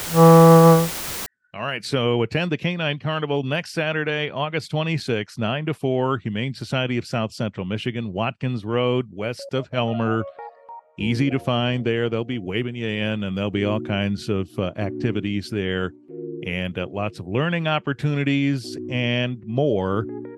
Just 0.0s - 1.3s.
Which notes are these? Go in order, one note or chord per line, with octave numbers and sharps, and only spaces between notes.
E3